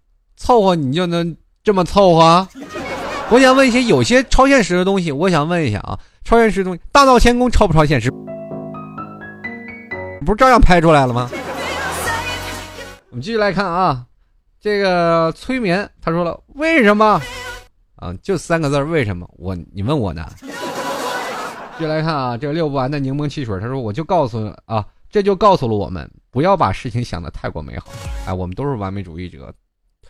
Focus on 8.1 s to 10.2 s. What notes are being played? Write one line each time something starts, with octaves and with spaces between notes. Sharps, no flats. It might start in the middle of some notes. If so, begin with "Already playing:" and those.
Already playing: G#1
E5
G#1 E5
D#6
G#2 E6
G#6
A#3 B6
C#7
F#2 B6